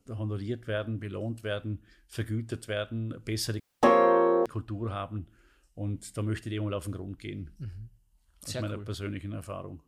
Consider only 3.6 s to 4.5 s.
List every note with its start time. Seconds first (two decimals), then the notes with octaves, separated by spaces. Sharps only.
3.83 F3 A#3 C4 F4 G4 C#5